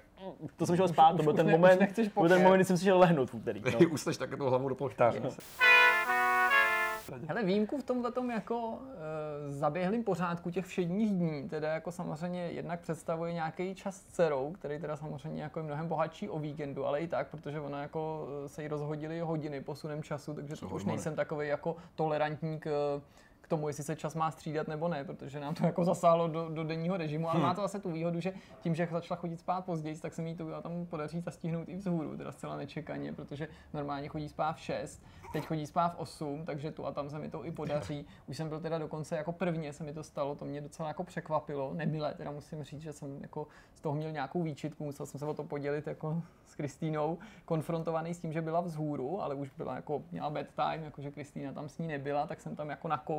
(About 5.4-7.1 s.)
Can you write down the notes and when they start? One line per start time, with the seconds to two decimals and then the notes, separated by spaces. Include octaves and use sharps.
5.60 A3 F4 B4
6.05 B3 F#4
6.50 A3 F4 C#5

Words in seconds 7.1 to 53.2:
Hele, výjimku v tomhle jako e, zaběhlým pořádku těch všedních dní, teda jako samozřejmě jednak představuje nějaký čas s dcerou, který teda samozřejmě jako je mnohem bohatší o víkendu, ale i tak, protože ona jako eh, se jí rozhodily hodiny posunem času, takže to už nejsem takový jako tolerantní k, k tomu, jestli se čas má střídat nebo ne, protože nám to jako zasáhlo do, do denního režimu, ale má to zase tu výhodu, že tím, že začala chodit spát později, tak se mi to tam podaří zastihnout i vzhůru, teda zcela nečekaně, protože normálně chodí spát v 6, teď chodí spát v 8, takže tu a tam se mi to i podaří. Už jsem byl teda dokonce jako prvně se mi to stalo, to mě docela jako překvapilo, nemilé, teda musím říct, že jsem jako z toho měl nějakou výčitku, musel jsem se o to podělit jako s Kristýnou, konfrontovaný s tím, že byla vzhůru, ale už byla jako, měla bedtime, jakože Kristýna tam s ní nebyla, tak jsem tam jako na